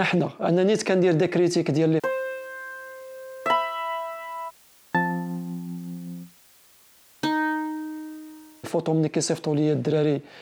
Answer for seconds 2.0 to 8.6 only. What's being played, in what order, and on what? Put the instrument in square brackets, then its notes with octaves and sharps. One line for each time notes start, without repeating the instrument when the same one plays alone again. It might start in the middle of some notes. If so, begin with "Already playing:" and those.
[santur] C5
E5 B5
[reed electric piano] F3 C4 [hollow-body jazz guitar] A5
[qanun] D#4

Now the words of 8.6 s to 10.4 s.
photos ملي كيصيفطوا لي الدراري